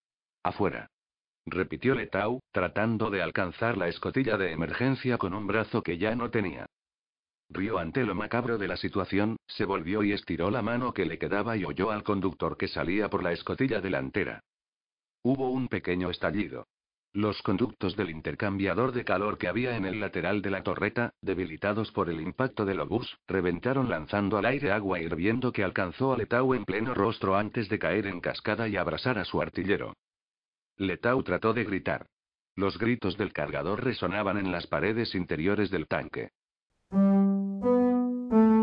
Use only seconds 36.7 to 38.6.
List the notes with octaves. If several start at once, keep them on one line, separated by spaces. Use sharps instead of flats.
G3
B3
A3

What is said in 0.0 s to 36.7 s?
Afuera. Repitió Letau, tratando de alcanzar la escotilla de emergencia con un brazo que ya no tenía. Rió ante lo macabro de la situación, se volvió y estiró la mano que le quedaba y oyó al conductor que salía por la escotilla delantera. Hubo un pequeño estallido. Los conductos del intercambiador de calor que había en el lateral de la torreta, debilitados por el impacto del obús, reventaron lanzando al aire agua hirviendo que alcanzó a Letau en pleno rostro antes de caer en cascada y abrasar a su artillero. Letau trató de gritar. Los gritos del cargador resonaban en las paredes interiores del tanque.